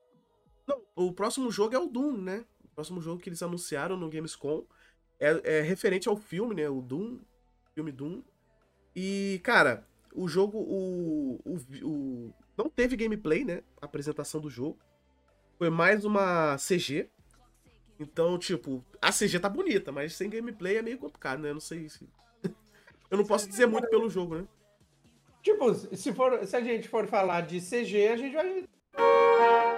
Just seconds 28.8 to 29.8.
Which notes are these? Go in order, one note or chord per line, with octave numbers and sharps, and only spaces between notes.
G4 A#4 C#5
A#3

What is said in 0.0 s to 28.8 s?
Não, o próximo jogo é o Doom, né? O próximo jogo que eles anunciaram no Gamescom é, é referente ao filme, né? O Doom, filme Doom. E, cara, o jogo, o, o, o- não teve gameplay, né? A apresentação do jogo. Foi mais uma CG. Então, tipo, a CG tá bonita, mas sem gameplay é meio complicado, né? Eu não sei se. Eu não posso dizer muito pelo jogo, né? Tipo, se, for, se a gente for falar de CG, a gente vai.